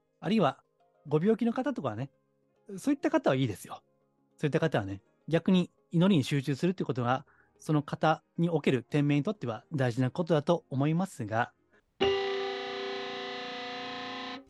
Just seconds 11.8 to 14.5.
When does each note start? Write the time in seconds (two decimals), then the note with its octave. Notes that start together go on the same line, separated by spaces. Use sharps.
12.01 C4 G4 B4 F7